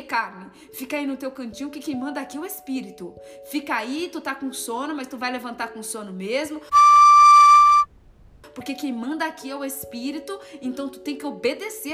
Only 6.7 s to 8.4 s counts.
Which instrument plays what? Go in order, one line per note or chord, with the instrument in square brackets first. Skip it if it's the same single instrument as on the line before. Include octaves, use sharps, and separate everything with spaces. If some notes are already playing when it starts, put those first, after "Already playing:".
[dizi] D6